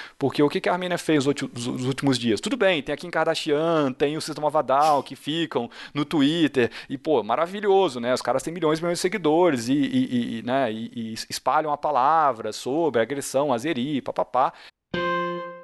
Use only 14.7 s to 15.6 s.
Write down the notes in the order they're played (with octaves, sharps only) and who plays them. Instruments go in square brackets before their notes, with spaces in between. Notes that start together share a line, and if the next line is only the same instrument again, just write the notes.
[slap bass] F3 [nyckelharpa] C5